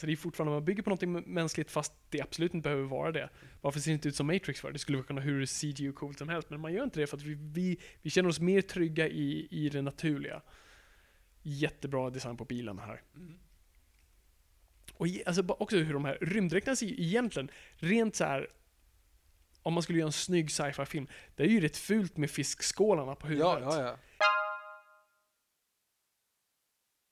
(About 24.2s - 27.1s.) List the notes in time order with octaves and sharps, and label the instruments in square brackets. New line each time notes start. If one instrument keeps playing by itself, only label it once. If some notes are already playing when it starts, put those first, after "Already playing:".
[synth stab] D#5 G#5 C6 D#6 F6